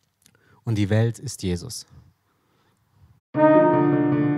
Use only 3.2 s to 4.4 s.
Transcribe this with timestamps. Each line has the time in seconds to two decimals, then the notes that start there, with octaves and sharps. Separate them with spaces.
3.35 D3 D#4
3.54 F3
3.73 D3
3.92 D3
4.12 D3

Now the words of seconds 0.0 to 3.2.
und die Welt, ist Jesus.